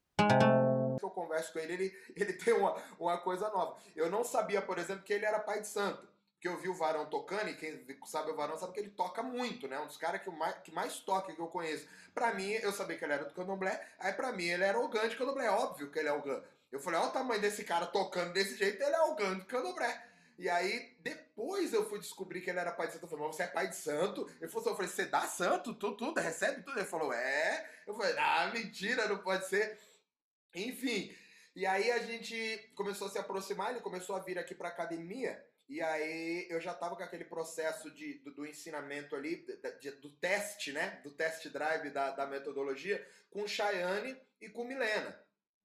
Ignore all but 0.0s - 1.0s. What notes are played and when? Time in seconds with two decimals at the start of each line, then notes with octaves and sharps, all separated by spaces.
0.19 G#3
0.30 C3
0.40 A3